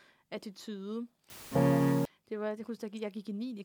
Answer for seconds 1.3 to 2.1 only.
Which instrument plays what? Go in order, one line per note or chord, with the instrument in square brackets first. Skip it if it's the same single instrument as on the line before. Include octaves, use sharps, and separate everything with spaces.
[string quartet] C#3 [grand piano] F3 A#3 C#4